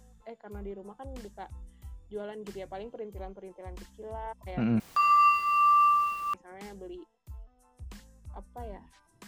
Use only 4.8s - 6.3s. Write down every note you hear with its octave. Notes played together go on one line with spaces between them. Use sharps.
D6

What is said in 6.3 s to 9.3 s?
misalnya beli apa ya